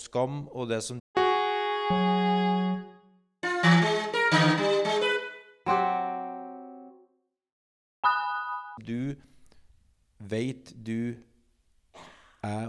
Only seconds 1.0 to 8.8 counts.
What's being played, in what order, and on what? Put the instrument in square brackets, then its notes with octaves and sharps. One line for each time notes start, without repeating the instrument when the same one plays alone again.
[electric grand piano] F#4 [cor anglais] G#4
[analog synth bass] F#3
[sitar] F4
E3
G#3
A#4
D3
G3
G#3
B4
[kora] F#3 C4 F#4 G4
[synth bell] G#5 B5 D#6 F#6